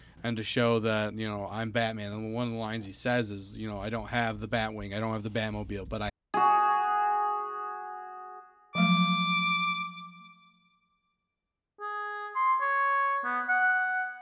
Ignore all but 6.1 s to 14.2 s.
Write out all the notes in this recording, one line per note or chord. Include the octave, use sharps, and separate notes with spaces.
F#4 G#4
F3 F#3 A3 D6
G#4
C6
C#5
B3
F#5